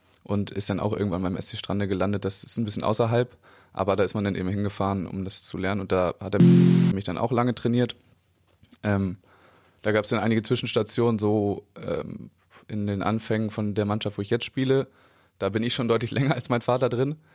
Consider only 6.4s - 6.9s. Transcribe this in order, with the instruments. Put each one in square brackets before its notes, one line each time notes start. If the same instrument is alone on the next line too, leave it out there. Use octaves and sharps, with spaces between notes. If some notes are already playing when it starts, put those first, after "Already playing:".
Already playing: [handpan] C3 F3 A3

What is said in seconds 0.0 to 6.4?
und ist dann auch irgendwann beim SC Strande gelandet. Das ist ein bisschen außerhalb, aber da ist man dann eben hingefahren, um das zu lernen und da hat er